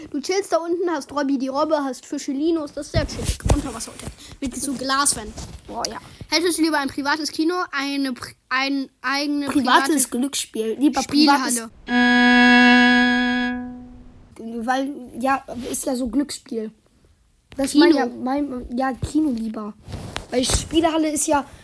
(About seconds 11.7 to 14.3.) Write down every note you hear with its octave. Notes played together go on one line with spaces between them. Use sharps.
B3 G#6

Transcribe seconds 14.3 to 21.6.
privates, weil, ja, ist ja so Glücksspiel. Das Kino. mein ja, mein, ja, Kino lieber. Weil Spielehalle ist ja